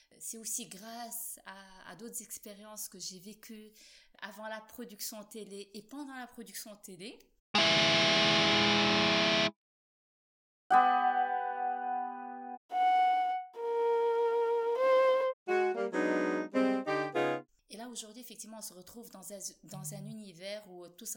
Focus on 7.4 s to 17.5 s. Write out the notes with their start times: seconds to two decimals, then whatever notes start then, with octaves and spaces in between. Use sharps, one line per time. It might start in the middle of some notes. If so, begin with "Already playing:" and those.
7.55 G#3 E4
10.70 B3 G4 F#5
12.73 F#5
13.60 A#4
14.77 C5
15.49 G#3 F#4
15.75 G3 A#3
15.93 F#3 G#3 B3 D4 D#4
16.54 G3 G#3 C4
16.86 D3 D#4 G4
17.15 C#3 B3 D#4 F4 G#4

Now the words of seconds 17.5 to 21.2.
et là, aujourd'hui, effectivement, on se retrouve dans un, dans un univers où tout se